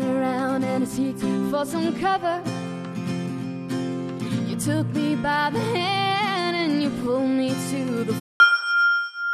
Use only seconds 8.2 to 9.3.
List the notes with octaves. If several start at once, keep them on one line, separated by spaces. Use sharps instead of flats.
F6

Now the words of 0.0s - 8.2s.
around and I seeked for some cover. You took me by the hand and you pulled me to the